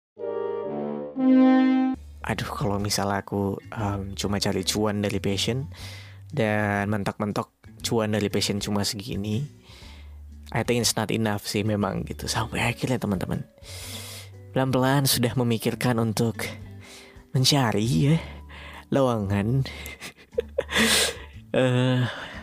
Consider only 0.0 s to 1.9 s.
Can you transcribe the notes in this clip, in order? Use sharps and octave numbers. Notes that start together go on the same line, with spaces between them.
G#2 G4 G#4 A#4 D5
D2
D#3 C4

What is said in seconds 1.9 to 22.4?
aduh kalau misalnya aku um, cuma cari cuan dari passion dan mentok-mentok cuan dari passion cuma segini, I think it's not enough sih memang gitu. Sampai akhirnya teman-teman pelan-pelan sudah memikirkan untuk mencari ya lowongan uh,